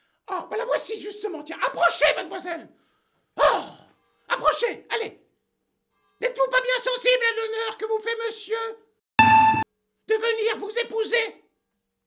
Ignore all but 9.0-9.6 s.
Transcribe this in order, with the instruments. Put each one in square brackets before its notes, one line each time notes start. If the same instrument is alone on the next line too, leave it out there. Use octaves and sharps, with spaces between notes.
[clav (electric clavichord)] A5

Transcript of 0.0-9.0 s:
oh, la voici justement, tiens, approchez, mademoiselle Oh Approchez, allez N'êtes-vous pas bien sensible à l'honneur que vous fait monsieur